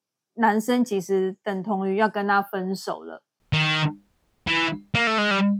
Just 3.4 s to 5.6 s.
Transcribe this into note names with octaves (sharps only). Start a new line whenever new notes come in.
D#3
E3
A#3
A3
G#3
G3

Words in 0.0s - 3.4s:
男生其实等同于要跟他分手了。